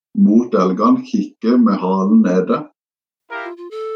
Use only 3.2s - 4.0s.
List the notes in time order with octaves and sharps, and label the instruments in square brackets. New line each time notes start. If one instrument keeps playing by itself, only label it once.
[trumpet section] E4 G4 A#4 F5
[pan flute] F4
F4
A4